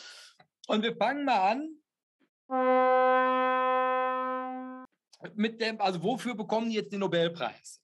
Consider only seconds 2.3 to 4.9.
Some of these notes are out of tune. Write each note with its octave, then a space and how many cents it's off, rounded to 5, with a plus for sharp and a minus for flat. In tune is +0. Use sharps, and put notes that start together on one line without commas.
C4 -35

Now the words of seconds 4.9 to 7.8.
mit dem, also wofür bekommen die jetzt den Nobelpreis?